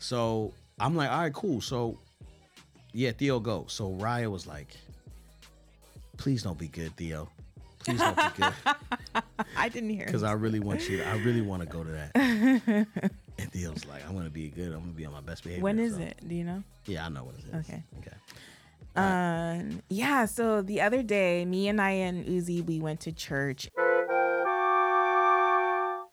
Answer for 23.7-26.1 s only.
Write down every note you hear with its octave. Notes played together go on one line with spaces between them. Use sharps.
F3 A4 B4
F3 A#4 G5
F#4 F5 G5 A5 C#6 D6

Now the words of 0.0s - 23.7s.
So I'm like, all right, cool. So yeah, Theo go. So Raya was like, please don't be good, Theo. Please don't be good. I didn't hear. Because I really want you to, I really want to go to that. and Theo's like, I'm gonna be good. I'm gonna be on my best behavior. when is So- it? Do you know? Yeah, I know what it is. Okay. Okay. Um, yeah, so the other day, me and I and Uzi, we went to church